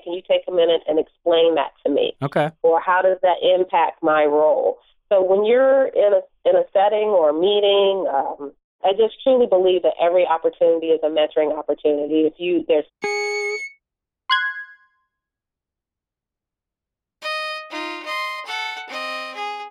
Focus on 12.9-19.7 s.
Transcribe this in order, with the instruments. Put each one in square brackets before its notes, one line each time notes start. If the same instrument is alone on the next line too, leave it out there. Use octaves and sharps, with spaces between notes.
[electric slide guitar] G#4 [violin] C#7
[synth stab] C6 F#6 G#6
[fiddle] D#5
D#4 F4
D#5 C6
A4 F#5
C4 D#5
G#4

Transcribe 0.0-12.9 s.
can you take a minute and explain that to me? Okay. Or how does that impact my role? So when you're in a in a setting or a meeting um, I just truly believe that every opportunity is a mentoring opportunity. If you there's